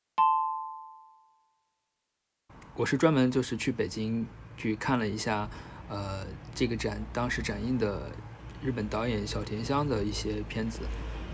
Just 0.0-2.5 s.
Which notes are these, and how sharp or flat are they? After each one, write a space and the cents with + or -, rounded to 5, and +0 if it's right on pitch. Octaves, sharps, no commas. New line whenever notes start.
A5 +0 C6 -15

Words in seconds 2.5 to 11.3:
我是专门就是去北京去看了一下，呃，这个展当时展映的日本导演小田香的一些片子，